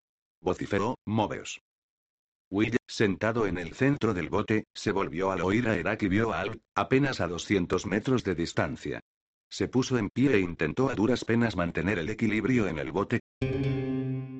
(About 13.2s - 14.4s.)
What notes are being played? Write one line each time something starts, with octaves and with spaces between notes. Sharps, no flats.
C3
C#3
C3